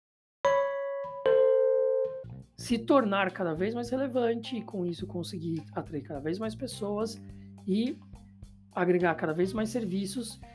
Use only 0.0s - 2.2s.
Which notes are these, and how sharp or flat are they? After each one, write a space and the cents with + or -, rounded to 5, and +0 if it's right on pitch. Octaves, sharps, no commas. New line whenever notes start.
C#5 +0 B5 +0
A4 +35 C5 +0